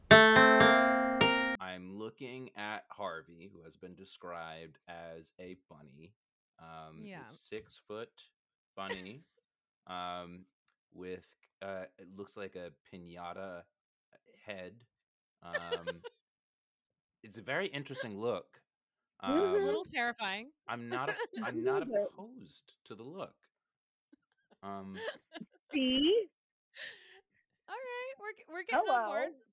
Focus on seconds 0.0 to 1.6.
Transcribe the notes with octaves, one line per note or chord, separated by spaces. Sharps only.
A3
C4
A#3
A#4